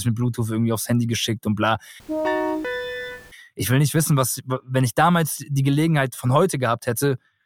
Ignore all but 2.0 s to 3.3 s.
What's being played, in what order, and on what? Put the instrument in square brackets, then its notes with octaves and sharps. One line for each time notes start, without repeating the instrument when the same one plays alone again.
[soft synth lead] D#4
[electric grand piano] F#4 A#5 A6
[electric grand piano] B4 [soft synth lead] A6